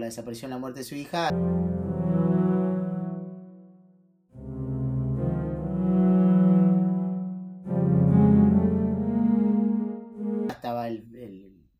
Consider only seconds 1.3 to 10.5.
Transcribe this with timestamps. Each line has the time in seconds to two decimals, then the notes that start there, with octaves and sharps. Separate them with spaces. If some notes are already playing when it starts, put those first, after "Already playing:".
Already playing: F2 C3 F3 G3
1.82 E3 F#3
4.33 C#2 C3
5.17 D#3 F3
5.58 E3 F#3
7.67 F2 C#3 F3 G3
8.09 F#3 G#3
8.51 G3 A3
8.92 G#3 A#3
10.18 G#3 A#3